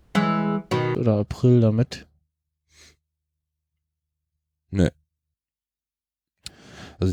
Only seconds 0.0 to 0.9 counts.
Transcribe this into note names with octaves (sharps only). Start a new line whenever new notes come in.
E3 G#3
B2 D#3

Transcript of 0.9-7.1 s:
oder April damit. Also